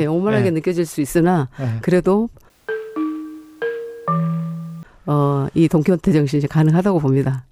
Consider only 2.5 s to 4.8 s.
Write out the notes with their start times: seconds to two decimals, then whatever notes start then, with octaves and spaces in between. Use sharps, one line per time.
2.69 A4
2.96 D#4
3.62 A#4
4.08 E3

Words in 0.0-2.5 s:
예, 오만하게 예. 느껴질 수 있으나, 예. 그래도,